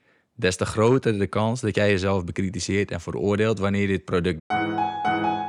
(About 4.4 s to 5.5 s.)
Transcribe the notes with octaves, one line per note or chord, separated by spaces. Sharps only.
G#2 E3 F#5
G#5
G#2 E3 F#5
G#5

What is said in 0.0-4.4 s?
des te groter de kans dat jij jezelf bekritiseert en veroordeelt wanneer je dit product